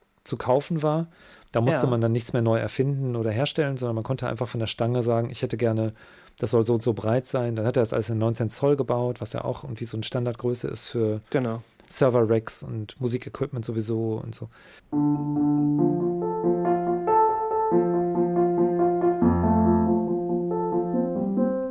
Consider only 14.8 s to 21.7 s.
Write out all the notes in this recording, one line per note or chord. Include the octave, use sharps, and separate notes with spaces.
D3
D3
D3
D3
F3
F4
A4
F3
F4
F4
A4
A4
A4
F3
F4
F3
F4
F3
F4
F4
F2
A3
F3
F3
F3
F3
A4
F3
C4
G3
C4